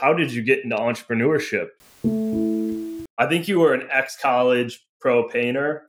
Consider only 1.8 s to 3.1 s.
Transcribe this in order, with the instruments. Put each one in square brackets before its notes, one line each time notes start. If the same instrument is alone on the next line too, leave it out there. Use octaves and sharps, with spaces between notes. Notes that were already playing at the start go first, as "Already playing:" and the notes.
[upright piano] A3
E4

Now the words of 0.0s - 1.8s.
How did you get into entrepreneurship?